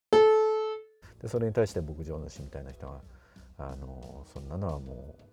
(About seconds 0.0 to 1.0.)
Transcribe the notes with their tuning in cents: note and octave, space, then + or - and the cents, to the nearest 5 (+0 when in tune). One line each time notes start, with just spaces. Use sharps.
A4 -20